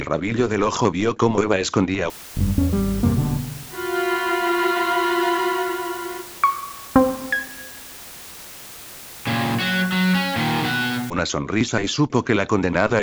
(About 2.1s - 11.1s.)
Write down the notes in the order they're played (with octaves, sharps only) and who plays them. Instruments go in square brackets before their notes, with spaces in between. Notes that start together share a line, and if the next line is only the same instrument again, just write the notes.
[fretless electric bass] F1 G2
E2 C#4
G#1 G3
E2 G2 C3 A#3
D#1 B2 D3
[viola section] F4 F#4 B5
[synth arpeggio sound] C#6
C4
G#6
[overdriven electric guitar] A#2 C#3
F#3 F#4
F#3
C#4
A#2 D#3
B2 F#5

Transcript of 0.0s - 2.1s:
rabillo del ojo vio cómo Eva escondía